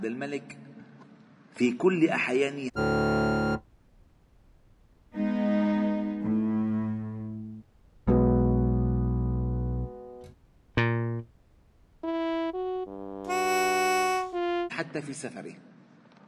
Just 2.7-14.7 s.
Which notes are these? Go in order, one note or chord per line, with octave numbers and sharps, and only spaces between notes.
D2 A2 F6
G#3 B3 D#4
A2
B1 G#3 B3 F#4
A#2
E4
F#4
G2
F#4
F4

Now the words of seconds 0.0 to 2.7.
الملك في كل أحيانه